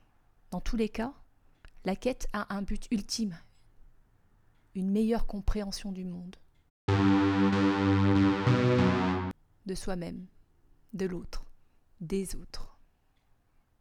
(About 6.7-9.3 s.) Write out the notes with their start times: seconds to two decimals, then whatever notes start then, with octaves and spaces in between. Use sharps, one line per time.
6.88 G2
7.52 G2
8.15 G2
8.46 B2
8.78 F#2